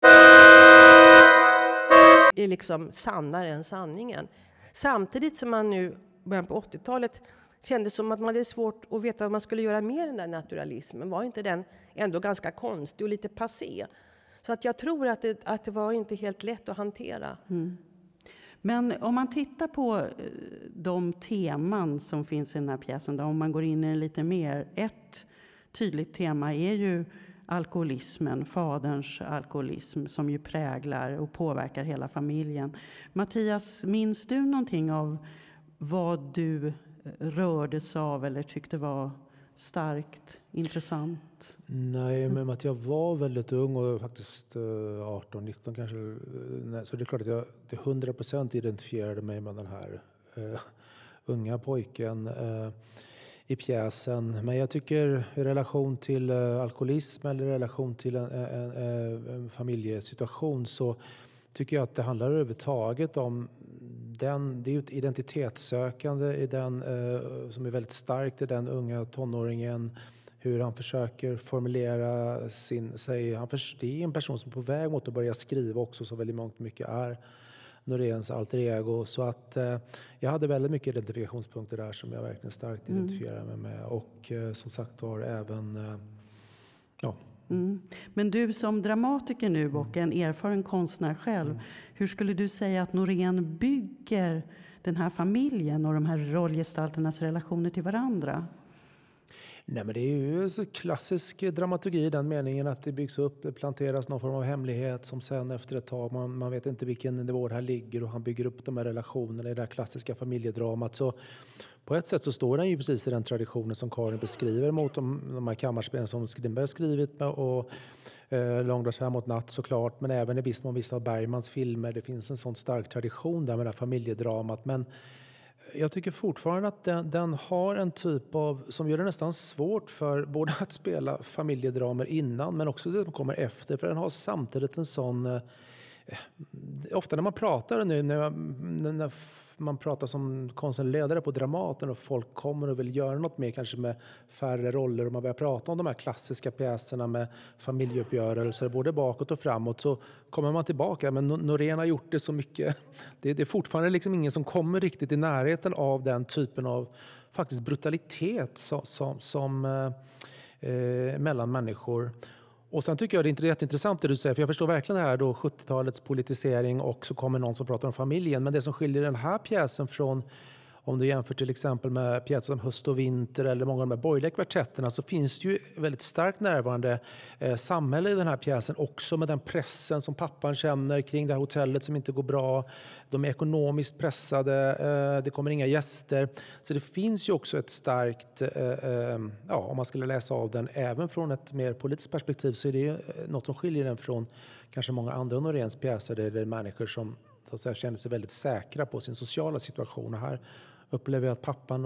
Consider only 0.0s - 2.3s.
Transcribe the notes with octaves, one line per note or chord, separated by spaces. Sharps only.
E4 B4 C5 D#5 F#5
E4 C5 C#5 D#5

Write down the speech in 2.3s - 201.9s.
är liksom sannare än sanningen. Samtidigt som man nu, början på 80-talet, kände som att man hade svårt att veta vad man skulle göra med den där naturalismen. Var inte den ändå ganska konstig och lite passé? Så att jag tror att det, att det var inte helt lätt att hantera. Mm. Men om man tittar på eh, de teman som finns i den här pjäsen, då, om man går in i den lite mer. Ett tydligt tema är ju alkoholismen, faderns alkoholism som ju präglar och påverkar hela familjen. Mattias, minns du någonting av vad du rördes av eller tyckte var starkt, intressant? Nej, men att jag var väldigt ung och faktiskt eh, 18, 19 kanske. Eh, så det är klart att jag till 100 procent identifierade mig med den här uh, unga pojken uh, i pjäsen. Men jag tycker i relation till eh, alkoholism eller i relation till en, en, en, familjesituation så tycker jag att det handlar överhuvudtaget om den, det är ett identitetssökande i den, eh, som är väldigt starkt i den unga tonåringen. Hur han försöker formulera sin, sig. Han för, det är en person som är på väg mot att börja skriva också, så väldigt mångt mycket är Noréns alter ego. Så att, eh, jag hade väldigt mycket identifikationspunkter där som jag verkligen starkt mm. identifierar mig med. Och eh, som sagt var även eh, ja, Mm. Men du som dramatiker nu och en erfaren konstnär själv, mm. hur skulle du säga att Norén bygger den här familjen och de här rollgestalternas relationer till varandra? Nej, men det är ju så klassisk dramaturgi i den meningen att det byggs upp, det planteras någon form av hemlighet som sen efter ett tag, man, man vet inte vilken nivå det här ligger och han bygger upp de här relationerna i det här klassiska familjedramat. Så på ett sätt så står den ju precis i den traditionen som Karin beskriver mot de, de här kammarspelen som Strindberg skrivit med och eh, Långdals mot natt såklart, men även i viss mån vissa av Bergmans filmer. Det finns en sån stark tradition där med det här familjedramat. Men jag tycker fortfarande att den, den, har en typ av, som gör det nästan svårt för både att spela familjedramer innan men också det som kommer efter. För den har samtidigt en sån eh, Ofta när man pratar nu, när, när man pratar som konstnärlig på Dramaten och folk kommer och vill göra något mer, kanske med färre roller och man börjar prata om de här klassiska pjäserna med familjeuppgörelser både bakåt och framåt så kommer man tillbaka. Men Norén har gjort det så mycket. Det, det är fortfarande liksom ingen som kommer riktigt i närheten av den typen av faktiskt brutalitet som, som, som eh, eh mellan människor. Och sen tycker jag det är jätteintressant det du säger, för jag förstår verkligen det här då 70-talets politisering och så kommer någon som pratar om familjen. Men det som skiljer den här pjäsen från om du jämför till exempel med pjäser som Höst och vinter eller många av de här borgerliga kvartetterna så finns det ju väldigt starkt närvarande eh, samhälle i den här pjäsen också med den pressen som pappan känner kring det här hotellet som inte går bra. De är ekonomiskt pressade, eh, det kommer inga gäster. Så det finns ju också ett starkt, eh, eh ja, om man skulle läsa av den även från ett mer politiskt perspektiv så är det ju eh, något som skiljer den från kanske många andra Noréns pjäser där det är människor som så att säga, känner sig väldigt säkra på sin sociala situation. Och här upplever jag att pappan